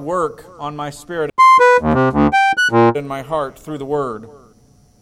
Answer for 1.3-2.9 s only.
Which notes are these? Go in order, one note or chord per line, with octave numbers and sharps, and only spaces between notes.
C6
B4
D#2
C3
D2
G5
F#6
A#2